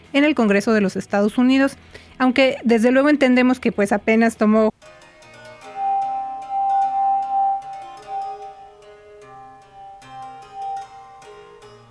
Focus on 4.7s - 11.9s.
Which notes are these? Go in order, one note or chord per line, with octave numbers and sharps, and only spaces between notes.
F3 G#3 D#4
D#4
A#2 D#4
D4
D#4
F3 G#3 C4
D3 C4
G3 C4
D4
D3 C4
G3
D3
D#4
F4
G#4
G#3 G4
G#4
D3
G#3
C3
G3
C3 C5
A#4
G3 G#4
A#4
A#4
A#2 C5
F3 G#3 A#4
A#2 G#4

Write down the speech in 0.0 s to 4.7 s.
en el Congreso de los Estados Unidos. Aunque desde luego entendemos que pues apenas tomó